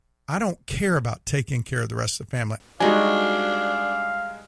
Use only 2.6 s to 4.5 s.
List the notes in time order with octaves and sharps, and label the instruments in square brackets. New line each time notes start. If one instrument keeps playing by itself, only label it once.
[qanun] G3 F#4 [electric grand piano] G#3 D#4 G#5 [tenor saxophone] D4 [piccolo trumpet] F5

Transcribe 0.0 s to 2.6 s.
I don't care about taking care of the rest of the family.